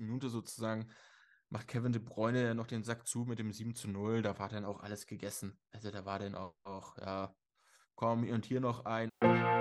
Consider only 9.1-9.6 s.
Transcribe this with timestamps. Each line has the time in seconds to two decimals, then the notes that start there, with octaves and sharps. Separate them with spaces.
9.22 A#2 F3